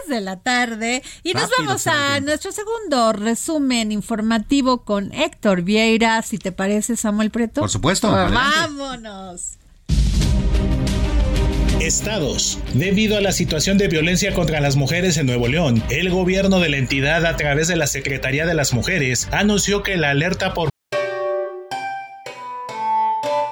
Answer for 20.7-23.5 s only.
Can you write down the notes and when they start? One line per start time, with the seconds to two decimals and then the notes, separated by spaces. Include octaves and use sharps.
20.92 F#4 G4 D5
21.71 G5
22.26 B3
22.69 A3
23.23 D4 B4